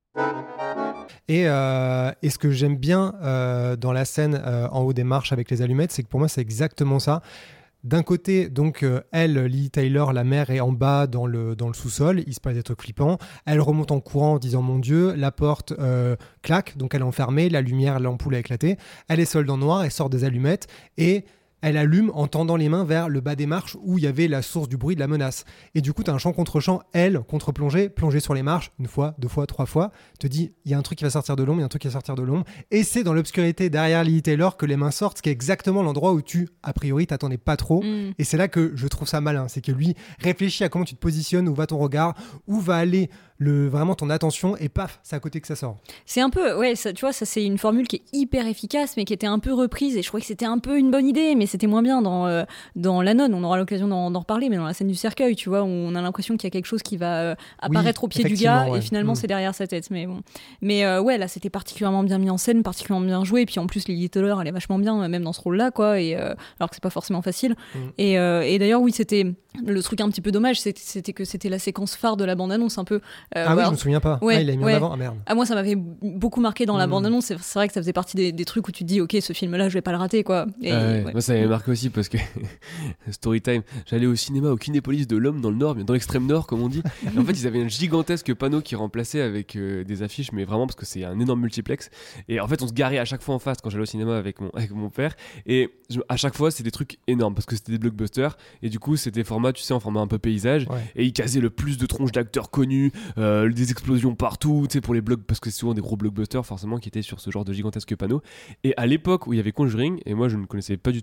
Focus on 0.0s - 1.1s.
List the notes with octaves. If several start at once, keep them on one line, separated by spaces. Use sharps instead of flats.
C#3 C4 D#4 E4 A4 B4
C3 D#4
B3
C#3 C#4 D#5 G5 A#5
D#3 A3 C#4 F#4
D2 D6